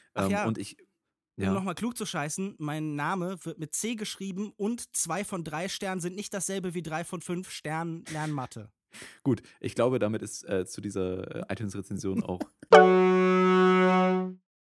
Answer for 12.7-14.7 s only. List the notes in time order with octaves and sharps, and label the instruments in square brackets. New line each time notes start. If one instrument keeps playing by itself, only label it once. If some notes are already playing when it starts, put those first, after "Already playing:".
[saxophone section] F#3 [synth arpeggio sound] A4 D5 F#5